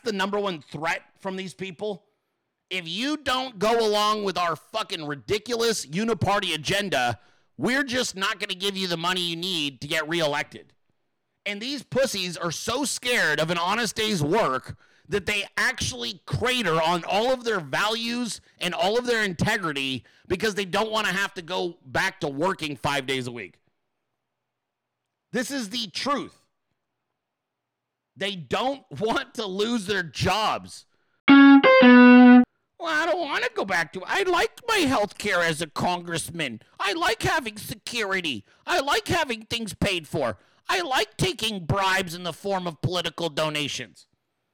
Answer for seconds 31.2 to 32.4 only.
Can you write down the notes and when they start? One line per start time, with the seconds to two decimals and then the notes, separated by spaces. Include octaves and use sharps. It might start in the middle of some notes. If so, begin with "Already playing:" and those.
31.29 C#4
31.65 C5
31.82 B3